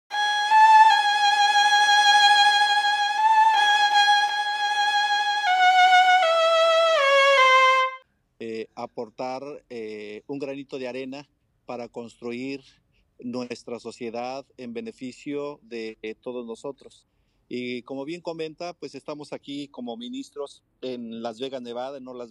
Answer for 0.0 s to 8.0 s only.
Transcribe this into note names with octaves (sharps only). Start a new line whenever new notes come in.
G#5
A5
G#5
A5
G#5
G#5
G#5
F#5
E5
C#5
C5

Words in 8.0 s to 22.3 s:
eh, aportar eh, un granito de arena para construir nuestra sociedad en beneficio de todos nosotros. Y como bien comenta, pues estamos aquí como ministros en Las Vegas, Nevada, en Las